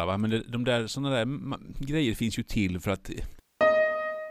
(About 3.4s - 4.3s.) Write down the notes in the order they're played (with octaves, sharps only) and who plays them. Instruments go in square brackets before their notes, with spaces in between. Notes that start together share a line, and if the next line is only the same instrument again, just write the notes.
[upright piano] D#5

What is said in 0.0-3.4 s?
Va? Men de där, sådana där grejer finns ju till för att